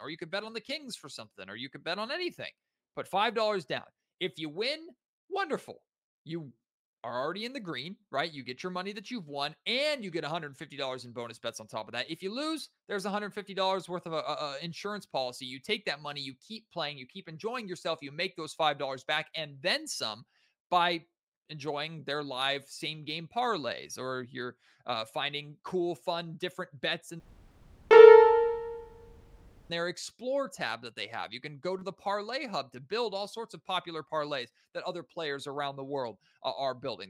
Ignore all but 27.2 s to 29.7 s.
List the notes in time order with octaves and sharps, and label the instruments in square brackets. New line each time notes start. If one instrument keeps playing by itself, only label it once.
[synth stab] A4 A#4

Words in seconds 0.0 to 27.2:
Or you could bet on the Kings for something, or you could bet on anything. Put $5 down. If you win, wonderful. You are already in the green, right? You get your money that you've won, and you get $150 in bonus bets on top of that. If you lose, there's $150 worth of a, a, insurance policy. You take that money, you keep playing, you keep enjoying yourself, you make those $5 back, and then some by enjoying their live same game parlays or you're uh, finding cool fun different bets in